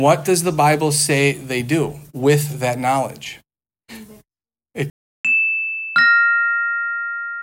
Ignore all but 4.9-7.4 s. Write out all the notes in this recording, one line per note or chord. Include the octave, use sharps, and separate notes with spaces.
E7
F6 A#6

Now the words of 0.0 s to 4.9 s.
what does the Bible say they do with that knowledge? It